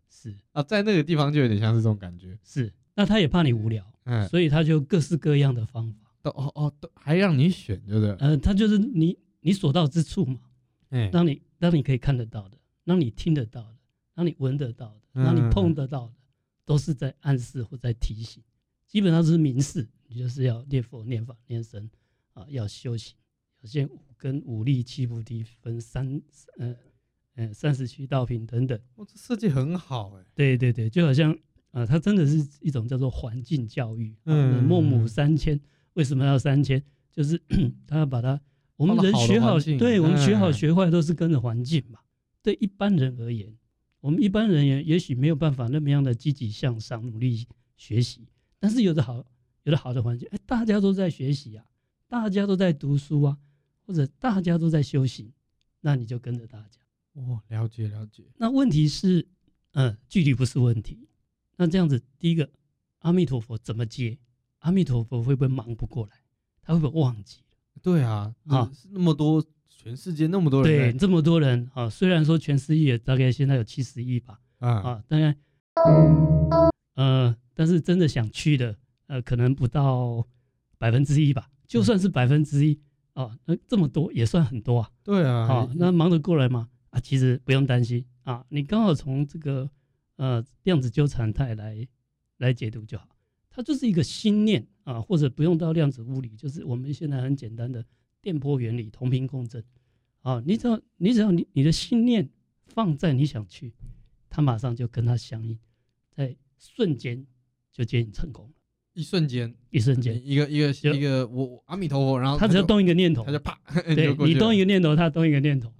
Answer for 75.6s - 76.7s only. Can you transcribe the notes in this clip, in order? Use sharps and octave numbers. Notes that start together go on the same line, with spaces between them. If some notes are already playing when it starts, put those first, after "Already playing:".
E4
D#2 C#3 E3 D#4
E4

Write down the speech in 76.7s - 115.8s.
呃，但是真的想去的，呃，可能不到百分之一吧。就算是百分之一啊，那这么多也算很多啊。对啊，好，那忙得过来吗？啊，其实不用担心啊，你刚好从这个呃量子纠缠态来来解读就好。它就是一个心念啊，或者不用到量子物理，就是我们现在很简单的电波原理，同频共振啊。你只要你只要你你的心念放在你想去，它马上就跟它相应，在瞬间就接引成功了。一瞬间，一瞬间，一个一个一个我阿弥陀佛，然后他只要动一个念头，他就啪，对 你动一个念头，他动一个念头。